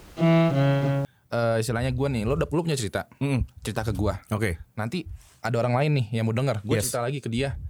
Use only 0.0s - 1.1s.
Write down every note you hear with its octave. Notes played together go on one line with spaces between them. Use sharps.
E3
C#3